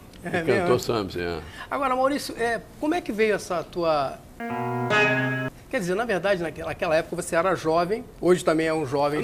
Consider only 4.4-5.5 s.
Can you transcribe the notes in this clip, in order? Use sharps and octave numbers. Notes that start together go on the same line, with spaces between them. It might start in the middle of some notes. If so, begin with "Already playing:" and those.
Already playing: A#3
B2
C3 G#3